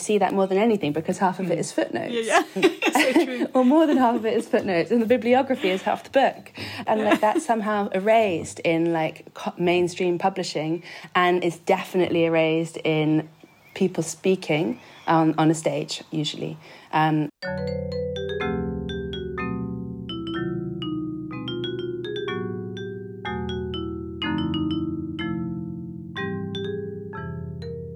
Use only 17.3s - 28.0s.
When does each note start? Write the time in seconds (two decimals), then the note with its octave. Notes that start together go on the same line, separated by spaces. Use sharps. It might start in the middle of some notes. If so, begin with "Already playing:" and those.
17.42 F2 D3 F#3 C#5
17.58 B4
17.67 C5
17.92 B4
18.16 G4
18.29 G#4
18.40 D2 C3 F3 A3 C4 G4
18.89 G4
19.13 F#4
19.38 B2 F#3 A3 C4
20.09 E4
20.27 E4
20.34 C3 D#3 F#3 F4
20.82 D#4
21.31 B2 G#3 C4
21.48 F4
21.64 F#4
21.79 F4
22.05 G#4
22.16 G4
22.28 A2 F#3 B3 F#4
22.77 G4
23.25 E2 B2 F#3 A3 F#4
23.49 F#4
23.74 E4
24.22 F#2 D3 F3 A3 C4 D#4
24.38 E4
24.54 D#4
24.71 E4
25.19 C3 F3 A3 E4
26.16 G#2 E3 G3 C4 G4
26.55 G4
26.64 G#4
27.13 F2 C3 E3
27.62 A#4